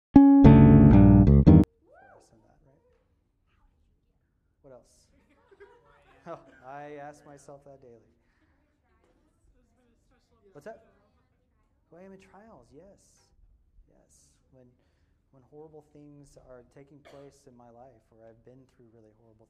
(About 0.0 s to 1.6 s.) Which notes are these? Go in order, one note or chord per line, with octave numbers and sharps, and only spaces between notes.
C#4
G1 D2 C#3 A3
A#1 G2
C#2
E2 G2 D#3